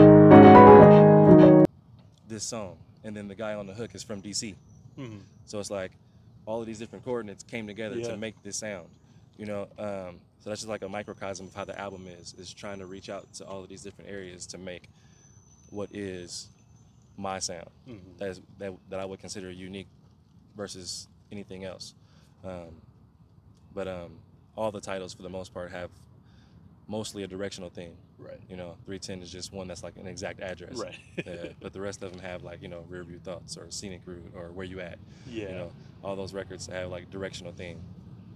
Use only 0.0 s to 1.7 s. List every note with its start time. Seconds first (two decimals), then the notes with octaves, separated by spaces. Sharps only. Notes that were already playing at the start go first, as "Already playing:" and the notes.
Already playing: G#2 D#3 G#3 D#4
0.31 G#2 G#3 C#4 F#4 F#5
0.43 F#4 F#5
0.55 B4 B5
0.67 G#4 G#5
0.79 D#3 G#3 D#4
1.27 D#3 F#3 D#4
1.43 C#5